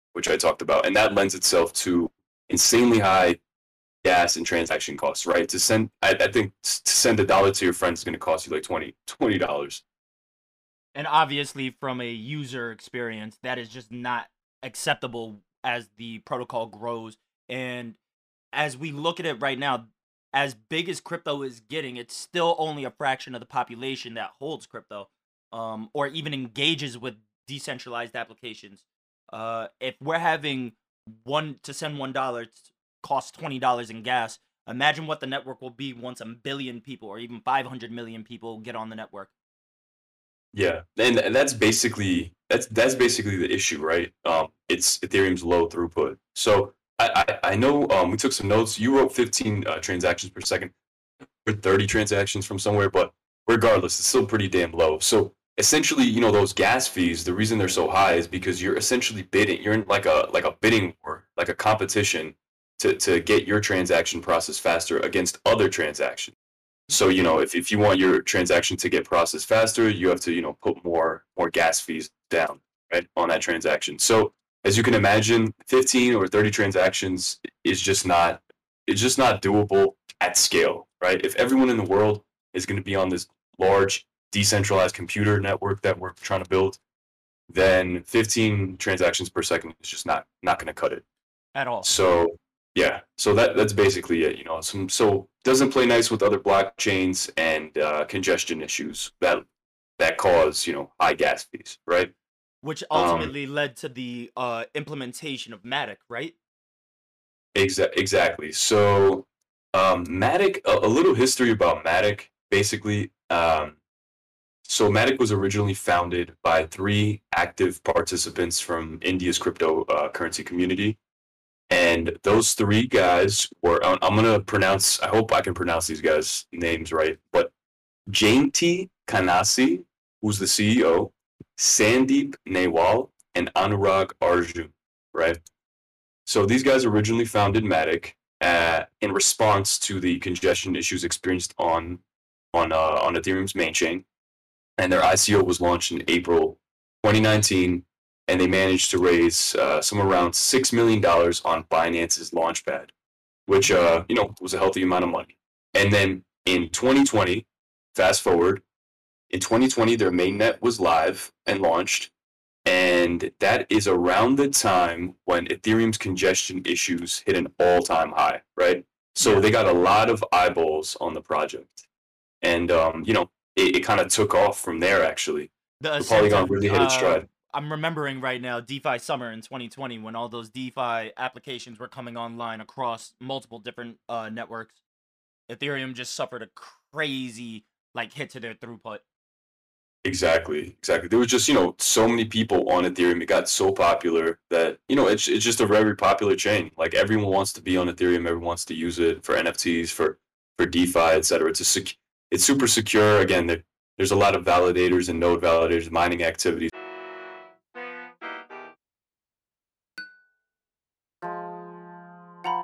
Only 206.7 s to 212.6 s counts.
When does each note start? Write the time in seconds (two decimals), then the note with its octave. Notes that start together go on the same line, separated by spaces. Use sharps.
206.73 A#2 E3 F#3 E4 F#4
207.76 F3 B3
208.22 G3 A#3 B3 D#4 E4 F#4
208.50 E2 B2 D#3 E3 G4
209.98 F#6
211.22 F3 G#3
212.44 F3 F#5 A#5 B5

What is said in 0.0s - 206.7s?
which I talked about, and that lends itself to insanely high gas and transaction costs, right? To send, I, I think to send a dollar to your friend is going to cost you like 20 dollars. And obviously, from a user experience, that is just not acceptable as the protocol grows. And as we look at it right now, as big as crypto is getting, it's still only a fraction of the population that holds crypto, um, or even engages with decentralized applications. Uh, if we're having one to send one dollar costs twenty dollars in gas, imagine what the network will be once a billion people or even five hundred million people get on the network. Yeah, and, and that's basically that's that's basically the issue, right? Um, it's Ethereum's low throughput. So I, I, know um, we took some notes. You wrote 15 uh, transactions per second for 30 transactions from somewhere, but regardless, it's still pretty damn low. So essentially, you know, those gas fees, the reason they're so high is because you're essentially bidding. You're in like a like a bidding war, like a competition to, to get your transaction processed faster against other transactions. So, you know, if, if you want your transaction to get processed faster, you have to, you know, put more more gas fees down, right, on that transaction. So as you can imagine, 15 or 30 transactions is just not it's just not doable at scale, right? If everyone in the world is going to be on this large decentralized computer network that we're trying to build, then 15 transactions per second is just not not going to cut it at all. So yeah, so that that's basically it. You know, some so doesn't play nice with other blockchains and uh, congestion issues that that cause you know high gas fees, right? Which um, ultimately um, led to the uh, implementation of Matic, right? Exa- exactly. So, um, Matic, a, a, little history about Matic. Basically, um, so Matic was originally founded by three active participants from India's cryptocurrency uh, community. And those three guys were, I'm going to pronounce, I hope I can pronounce these guys' names right, but Jayanti Kanase, who's the CEO, Sandeep Nailwal and Anurag Arjun, right? So these guys originally founded Matic uh, in response to the congestion issues experienced on on uh, on Ethereum's main chain, and their ICO was launched in April 2019, and they managed to raise uh, some around six million dollars on Binance's Launchpad, which uh, you know was a healthy amount of money. And then in 2020, fast forward, in 2020, their mainnet was live and launched, and that is around the time when Ethereum's congestion issues hit an all-time high, right? So yeah. they got a lot of eyeballs on the project, and um, you know, it, it kind of took off from there. Actually, the, the Polygon really hit its uh, stride. I'm remembering right now DeFi summer in 2020 when all those DeFi applications were coming online across multiple different uh, networks. Ethereum just suffered a crazy like hit to their throughput. Exactly, exactly. There was just you know so many people on Ethereum. It got so popular that you know it's it's just a very popular chain. Like everyone wants to be on Ethereum. Everyone wants to use it for NFTs, for for DeFi, etc. It's a sec- it's super secure. Again, there, there's a lot of validators and node validators, mining activity.